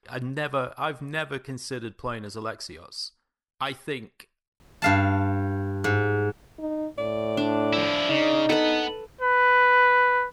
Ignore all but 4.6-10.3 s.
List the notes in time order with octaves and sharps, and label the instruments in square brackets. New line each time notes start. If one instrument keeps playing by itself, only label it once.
[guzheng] G2 F5 A5
G#2
[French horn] D#4
[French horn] A2 [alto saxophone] D5
[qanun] D4
[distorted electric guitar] F3 E4
[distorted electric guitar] C#3 [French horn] D#4
[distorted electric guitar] B3 F#5 [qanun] A4 B4
[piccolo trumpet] B4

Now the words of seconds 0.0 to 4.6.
I never, I've never considered playing as Alexios. I think